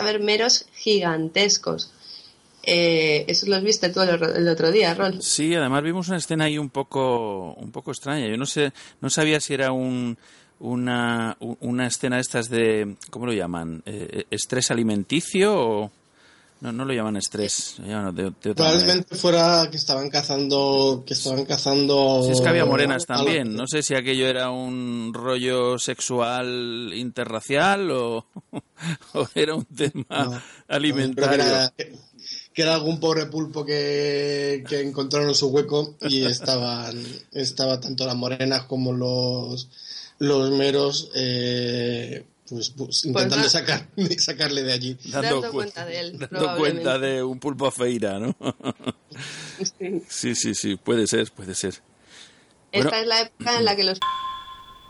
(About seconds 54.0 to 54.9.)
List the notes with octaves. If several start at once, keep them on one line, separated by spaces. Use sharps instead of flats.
C6